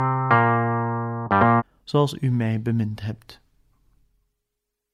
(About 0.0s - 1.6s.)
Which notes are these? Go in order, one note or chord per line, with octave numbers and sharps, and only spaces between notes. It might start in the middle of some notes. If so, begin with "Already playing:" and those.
Already playing: C3 C4
A#2 A#3
G2 G3
A#2 A#3